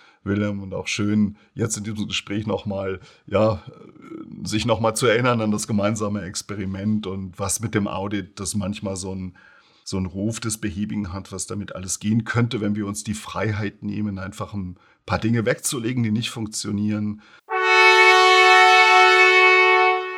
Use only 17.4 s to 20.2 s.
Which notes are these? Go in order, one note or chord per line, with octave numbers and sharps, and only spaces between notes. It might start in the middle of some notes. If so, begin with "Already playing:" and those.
F#4 A4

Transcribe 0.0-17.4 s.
Wilhelm, und auch schön, jetzt in diesem Gespräch nochmal, ja, sich nochmal zu erinnern an das gemeinsame Experiment und was mit dem Audit, das manchmal so ein, so ein Ruf des Behäbigen hat, was damit alles gehen könnte, wenn wir uns die Freiheit nehmen, einfach ein paar Dinge wegzulegen, die nicht funktionieren.